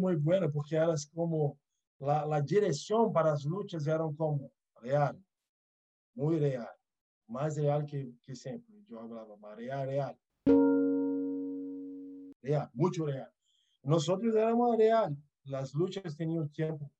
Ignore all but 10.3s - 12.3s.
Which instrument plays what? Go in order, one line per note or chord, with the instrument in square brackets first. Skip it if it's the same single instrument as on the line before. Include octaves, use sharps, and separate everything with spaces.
[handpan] C#4 A#4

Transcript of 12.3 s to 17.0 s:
real, muito real. Nosotros éramos real. Las luchas tenían un tiempo